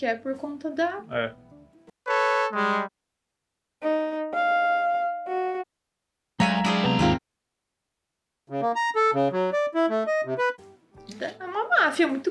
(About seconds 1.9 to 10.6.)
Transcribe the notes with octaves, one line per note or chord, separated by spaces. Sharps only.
A4 B4 C#5
G3 G#3
D#4
F5
F#4
D2 F#3 G#3 C#5 E5 F5 G#5 A#5
G3 D4 E4 G#4 C5
C3 F3 B3 A#5
D#2 G#2 C3 A#3 C4 F4
C#3
A#3
A#5
A4
C#3
F#3
D5
E4
A3
D#5
C3
B4